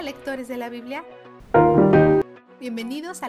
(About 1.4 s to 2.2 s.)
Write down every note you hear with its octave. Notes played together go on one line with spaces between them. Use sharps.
D#2 F4 A#4
D#3 G3
D#2 D#4 G4